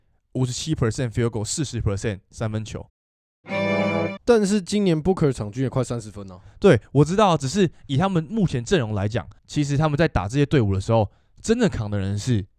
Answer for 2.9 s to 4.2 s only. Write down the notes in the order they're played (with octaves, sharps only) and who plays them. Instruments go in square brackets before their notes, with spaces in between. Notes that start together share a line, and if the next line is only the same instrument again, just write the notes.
[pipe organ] G#2 E3 [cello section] G3 D5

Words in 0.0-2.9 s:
五十七 percent field goal、四十 percent 三分球。